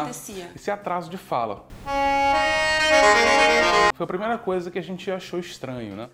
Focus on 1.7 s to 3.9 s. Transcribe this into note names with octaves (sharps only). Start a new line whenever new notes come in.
C#4
D#4
D#4
C#4
G#3
A#3
C#4
D#4
A#3
F3
G#3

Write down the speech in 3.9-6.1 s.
Foi a primeira coisa que a gente achou estranho, né?